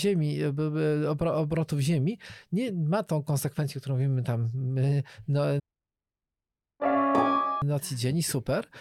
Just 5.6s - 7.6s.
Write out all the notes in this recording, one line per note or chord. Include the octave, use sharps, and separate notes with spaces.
C#4 D5 E5 F5
D#5 G#5 D6